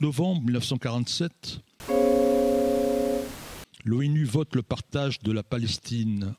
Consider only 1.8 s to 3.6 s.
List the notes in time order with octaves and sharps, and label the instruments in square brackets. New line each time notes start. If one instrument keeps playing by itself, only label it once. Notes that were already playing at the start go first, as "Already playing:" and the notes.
[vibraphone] B3 C#4 G#4 C5 C#5 F5